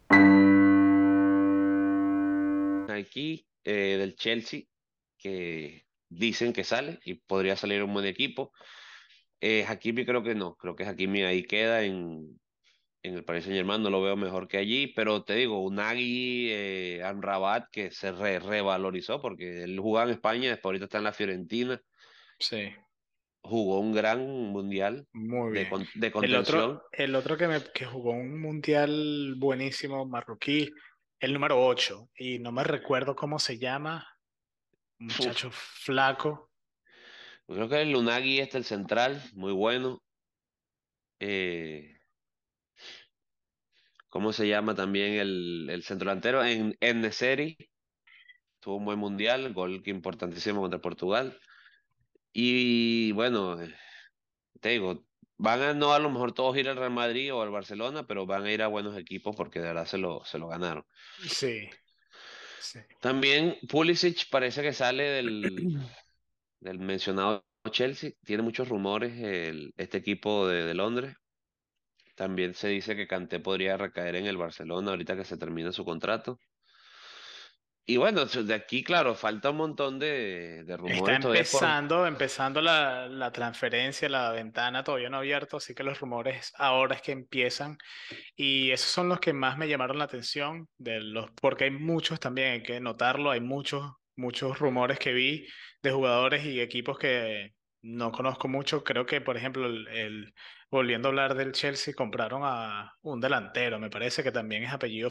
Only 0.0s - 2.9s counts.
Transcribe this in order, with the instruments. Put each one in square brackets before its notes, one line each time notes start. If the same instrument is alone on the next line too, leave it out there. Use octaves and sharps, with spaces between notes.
[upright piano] G2 B6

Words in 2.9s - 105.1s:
aquí, eh, del Chelsea, que dicen que sale y podría salir un buen equipo. Eh, Hakimi creo que no, creo que Hakimi ahí queda en, en el Paris Saint-Germain, no lo veo mejor que allí, pero te digo, Unai, eh, Amrabat, que se re- revalorizó porque él jugaba en España, después ahorita está en la Fiorentina, sí, jugó un gran mundial muy de, bien. con- de El otro, contención. el otro que, me, que jugó un mundial buenísimo, marroquí, el número 8 y no me recuerdo cómo se llama, Uf, muchacho flaco. creo que el Unagi este, el central, muy bueno. Eh, ¿cómo se llama también el, el centrodelantero? En, en Neseri, tuvo un buen mundial, gol importantísimo contra Portugal. Y bueno, eh, te digo, van a no a lo mejor todos ir al Real Madrid o al Barcelona, pero van a ir a buenos equipos porque de verdad se lo, se lo ganaron. Sí, sí. También Pulisic parece que sale del, del mencionado Chelsea, tiene muchos rumores el, este equipo de, de Londres. También se dice que Kanté podría recaer en el Barcelona ahorita que se termina su contrato. Y bueno, de aquí, claro, falta un montón de, de Está rumores por... empezando, empezando la, la transferencia, la ventana todavía no ha abierto, así que los rumores ahora es que empiezan. Y esos son los que más me llamaron la atención, de los, porque hay muchos también, hay que notarlo, hay muchos, muchos rumores que vi de jugadores y equipos que no conozco mucho. Creo que, por ejemplo, el, volviendo a hablar del Chelsea, compraron a un delantero, me parece que también es apellido